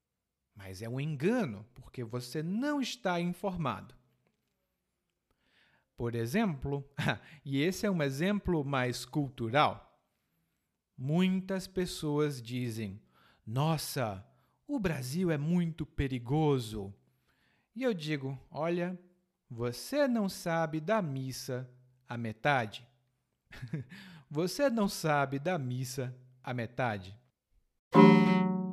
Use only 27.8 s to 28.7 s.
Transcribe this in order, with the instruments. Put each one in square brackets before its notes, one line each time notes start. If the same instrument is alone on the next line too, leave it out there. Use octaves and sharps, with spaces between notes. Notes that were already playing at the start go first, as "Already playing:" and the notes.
[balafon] E3 A3 D4 G4 [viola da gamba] F#3